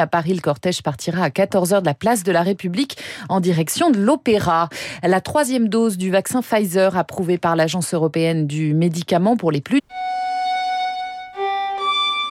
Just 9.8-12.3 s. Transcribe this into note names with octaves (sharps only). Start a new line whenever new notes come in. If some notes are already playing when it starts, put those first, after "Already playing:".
F#5
G4
D6